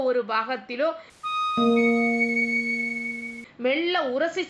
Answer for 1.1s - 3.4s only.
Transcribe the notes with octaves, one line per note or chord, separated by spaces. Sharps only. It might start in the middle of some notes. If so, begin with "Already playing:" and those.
D#6
A#3
C#7